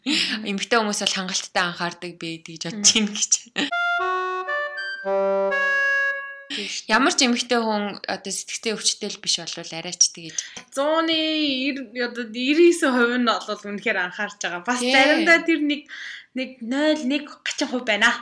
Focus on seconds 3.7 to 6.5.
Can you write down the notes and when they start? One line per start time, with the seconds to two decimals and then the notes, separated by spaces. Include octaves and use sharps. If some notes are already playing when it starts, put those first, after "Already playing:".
3.72 F5
4.00 F#4
4.48 D5
4.77 G6
5.05 G3
5.51 C#5